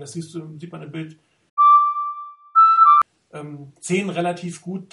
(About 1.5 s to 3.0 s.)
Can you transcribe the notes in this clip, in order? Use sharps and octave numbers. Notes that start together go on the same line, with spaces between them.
D6
E6
E6
D6